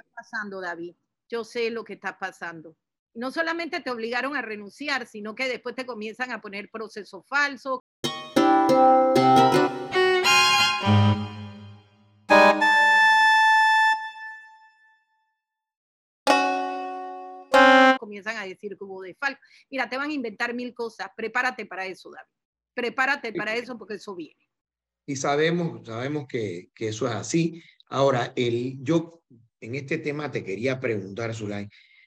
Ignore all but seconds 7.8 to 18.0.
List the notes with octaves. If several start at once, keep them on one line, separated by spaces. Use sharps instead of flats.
D#5 C#6
D4 E4 G4
C4
C3 C4 F#5
A#4 E5 B5
D4 F#4 B4
F#4
G#5 C6 F6 G6
G#2 G3
G3 G#3 D#4 G#5
A5
C#4 F#4
C4 C#4